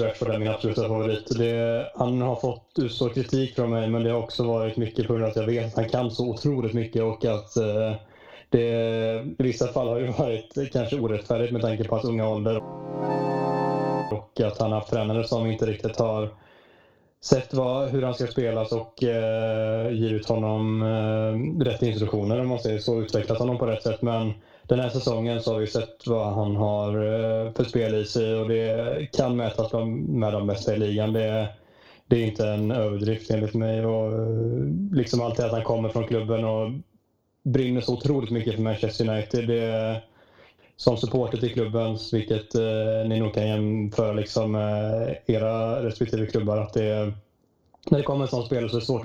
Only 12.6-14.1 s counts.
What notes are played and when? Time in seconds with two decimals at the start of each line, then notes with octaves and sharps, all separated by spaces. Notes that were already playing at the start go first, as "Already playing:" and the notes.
Already playing: C#3 F3 C4 D#4
13.01 F#5
13.08 A5